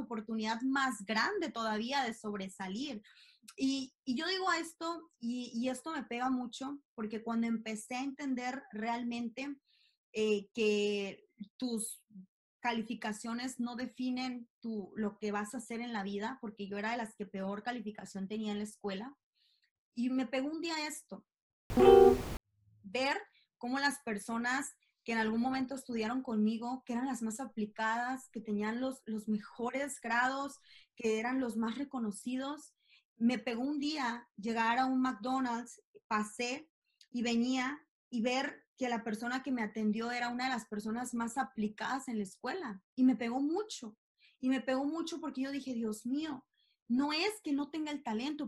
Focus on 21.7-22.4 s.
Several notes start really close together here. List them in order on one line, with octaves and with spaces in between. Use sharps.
B3 F#4 G4 A#4